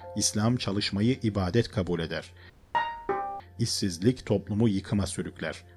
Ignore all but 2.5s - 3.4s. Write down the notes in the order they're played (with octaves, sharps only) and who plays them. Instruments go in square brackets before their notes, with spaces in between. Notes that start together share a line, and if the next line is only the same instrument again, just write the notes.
[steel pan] A#5
G4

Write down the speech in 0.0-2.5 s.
İslam çalışmayı ibadet kabul eder.